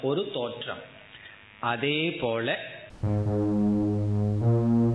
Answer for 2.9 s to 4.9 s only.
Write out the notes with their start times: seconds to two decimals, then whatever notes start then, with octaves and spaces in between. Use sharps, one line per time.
3.03 G#2
3.26 G#2
4.41 A#2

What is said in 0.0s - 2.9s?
ஒரு தோற்றம். அதே போல